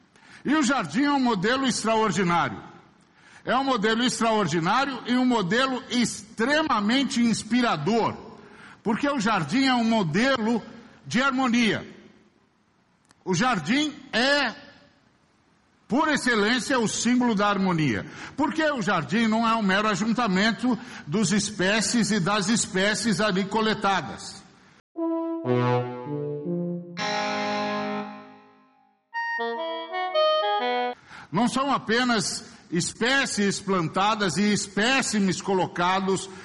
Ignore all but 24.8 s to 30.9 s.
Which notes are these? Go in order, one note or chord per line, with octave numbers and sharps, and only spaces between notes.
E4
B2
D3
F3
G#3 C4
A#5
A#3
E4
F#4
D#5
G#4
B3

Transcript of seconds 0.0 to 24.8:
E o jardim é um modelo extraordinário. É um modelo extraordinário e um modelo extremamente inspirador. Porque o jardim é um modelo de harmonia. O jardim é, por excelência, o símbolo da harmonia. Porque o jardim não é um mero ajuntamento dos espécies e das espécies ali coletadas.